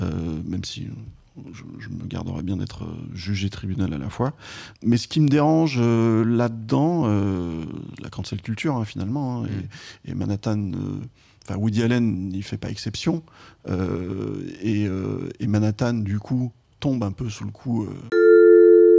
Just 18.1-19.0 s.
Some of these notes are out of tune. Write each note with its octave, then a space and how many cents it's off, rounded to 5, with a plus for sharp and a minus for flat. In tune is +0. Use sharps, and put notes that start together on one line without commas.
F4 +0 A4 +0